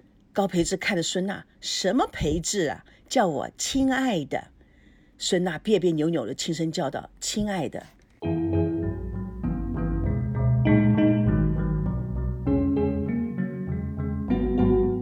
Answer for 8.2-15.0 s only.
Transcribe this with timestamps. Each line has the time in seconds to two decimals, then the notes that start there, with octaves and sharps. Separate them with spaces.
8.22 F#2 E3 B3 E4 G#4
8.53 F#2 E3 B3 E4 G#4
8.83 A#1 G#2 F#3
9.13 A#1 G#2 F#3
9.43 G#1 F#2 C#3 E3 B3
9.74 G#1 F#2 C#3 E3 B3
10.04 C#2 B2 G#3
10.35 C#2 B2 G#3
10.65 A#2 G#3 D#4
10.95 A#2 G#3 D#4
11.25 G#1 G#2 D#3 F#3
11.56 G#1 G#2 D#3 F#3
11.86 B1 B2 F#3
12.15 B1 B2 F#3
12.46 E2 C#3 G#3 C#4 G#4
12.76 E2 C#3 G#3 C#4 G#4
13.06 C#3 F#3 A#3
13.38 C#3 F#3 A#3
13.67 E2 C#3 G#3
13.97 E2 C#3 G#3
14.28 G#1 G#2 F#3 B3 F#4
14.58 G#1 G#2 F#3 B3 F#4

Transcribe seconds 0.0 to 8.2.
高培志看着孙娜，什么培志啊？叫我亲爱的。孙娜别别扭扭的轻声叫道：“亲爱的。”